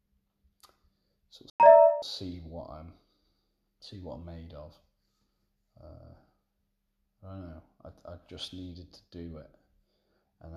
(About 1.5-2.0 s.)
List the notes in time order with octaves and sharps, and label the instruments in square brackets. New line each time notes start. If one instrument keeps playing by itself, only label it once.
[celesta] A#5
D5
E5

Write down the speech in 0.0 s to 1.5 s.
sort